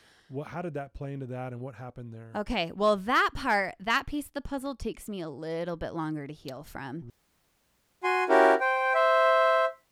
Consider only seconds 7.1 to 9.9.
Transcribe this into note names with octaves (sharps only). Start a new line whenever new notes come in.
F#4 G#5 C6
C#4 E4 F#4 G4 A#4
C5 G5
C5 E5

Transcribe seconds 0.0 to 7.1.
What? How did that play into that, and what happened there? Okay. Well, that part, that piece of the puzzle takes me a little bit longer to heal from.